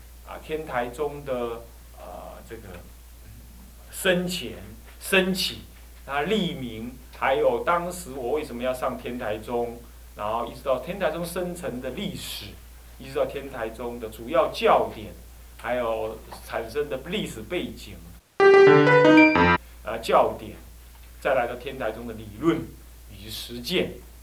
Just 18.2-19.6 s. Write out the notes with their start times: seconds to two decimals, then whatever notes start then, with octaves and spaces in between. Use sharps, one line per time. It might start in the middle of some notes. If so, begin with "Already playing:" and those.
18.40 G4
18.54 G4
18.67 D3
18.87 B4
19.05 D#4
19.17 D7
19.35 F2